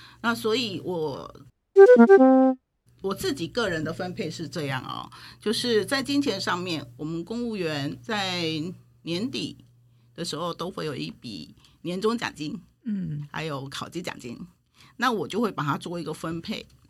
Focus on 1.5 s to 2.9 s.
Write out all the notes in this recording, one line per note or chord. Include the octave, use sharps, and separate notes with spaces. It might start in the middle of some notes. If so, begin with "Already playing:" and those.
G4
B4
A#3
G4
C4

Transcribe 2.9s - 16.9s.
我自己个人的分配是这样哦，就是在金钱上面，我们公务员在年底。的时候都会有一笔年终奖金，嗯，还有考级奖金，那我就会把它做一个分配，